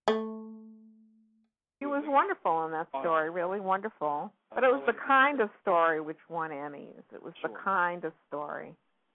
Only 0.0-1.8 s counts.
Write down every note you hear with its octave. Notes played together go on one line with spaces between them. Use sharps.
A3